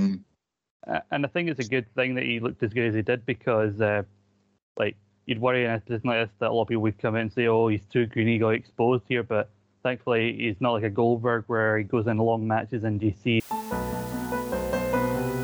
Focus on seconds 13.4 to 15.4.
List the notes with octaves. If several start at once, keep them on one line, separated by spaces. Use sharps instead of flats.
A3 A5
B1 B4
B1
B2
A3 B4
B1 C5
B1 C5
B2 B4
C3